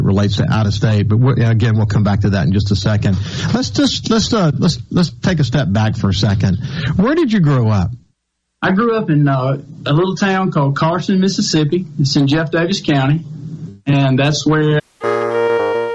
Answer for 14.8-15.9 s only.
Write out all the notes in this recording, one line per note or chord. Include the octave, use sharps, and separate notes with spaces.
A#2 G#4
A#4
A#2
G#2
A#2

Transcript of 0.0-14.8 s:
it relates to out of state. But again, we'll come back to that in just a second. Let's just let's uh, let's let's take a step back for a second. Where did you grow up? I grew up in uh, a little town called Carson, Mississippi. It's in Jeff Davis County, and that's where